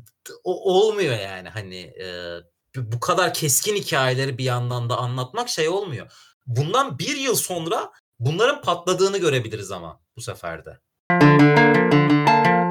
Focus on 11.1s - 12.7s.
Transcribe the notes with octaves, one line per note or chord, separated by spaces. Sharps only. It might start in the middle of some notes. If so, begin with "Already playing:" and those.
Already playing: F3
D3
D3
A#3
F3
D3
D3
A#3 A5
F3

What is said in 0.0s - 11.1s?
o olmuyor yani hani e, bu kadar keskin hikayeleri bir yandan da anlatmak şey olmuyor. Bundan bir yıl sonra bunların patladığını görebiliriz ama bu sefer de.